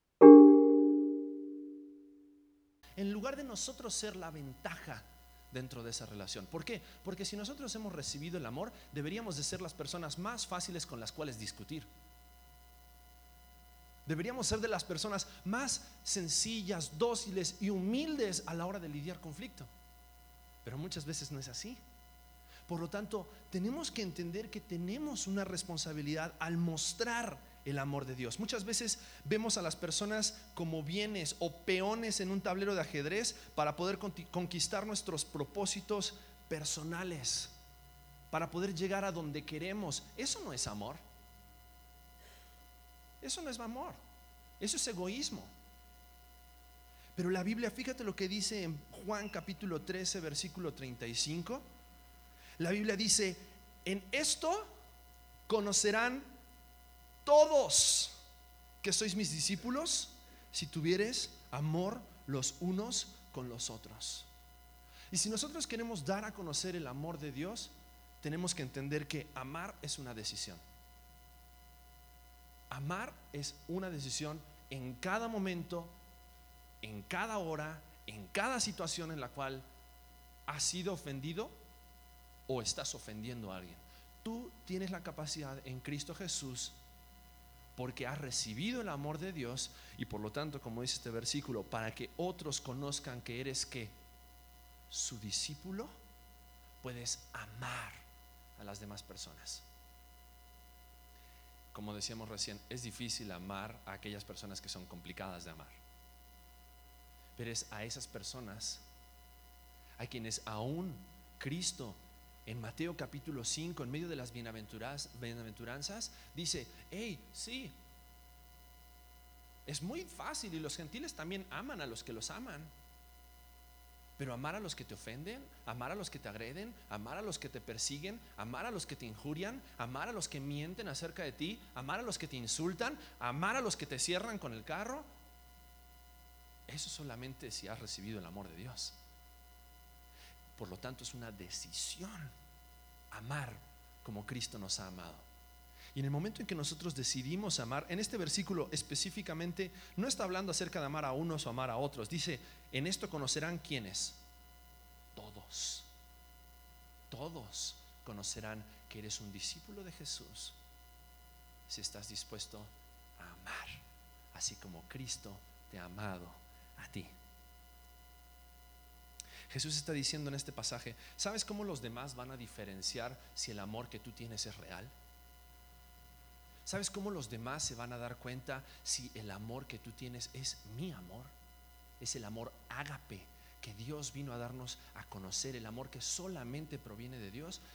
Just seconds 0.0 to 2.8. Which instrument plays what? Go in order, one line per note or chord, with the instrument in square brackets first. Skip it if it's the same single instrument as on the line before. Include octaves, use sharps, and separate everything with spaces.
[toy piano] D4 G4 G#4 A#4